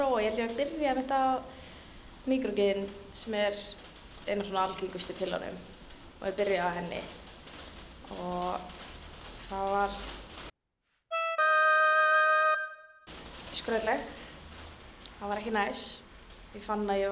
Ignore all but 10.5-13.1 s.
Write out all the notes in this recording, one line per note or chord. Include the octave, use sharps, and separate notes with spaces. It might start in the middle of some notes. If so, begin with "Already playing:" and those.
E5
D#5 G6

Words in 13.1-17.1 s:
skröðlegt, það var ekki næs. Ég fann að ég